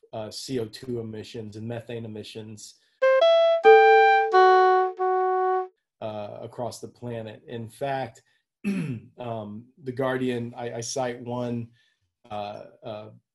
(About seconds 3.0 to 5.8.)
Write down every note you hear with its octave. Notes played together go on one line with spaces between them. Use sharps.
C5
E5
A4 G5
F#4
F#4